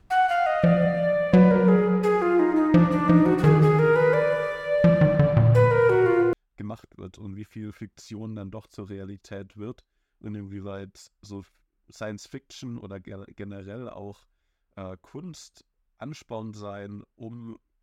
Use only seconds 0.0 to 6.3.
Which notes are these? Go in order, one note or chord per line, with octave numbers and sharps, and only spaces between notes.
F#5
F5
D#5
F3 D5
F#3 B4
A#4
G#4
G#4
F4
D#4
D#4
F3 D4
D4
F3 D#4
F#4
F#4
D#3 G#4
G#4
A#4
B4
D5
F3
D#3
D3
A#2
B4
A#4
F#4
F4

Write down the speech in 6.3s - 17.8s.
gemacht wird und wie viel Fiktion dann doch zur Realität wird und inwieweit so Science Fiction oder generell auch äh, Kunst Ansporn sein, um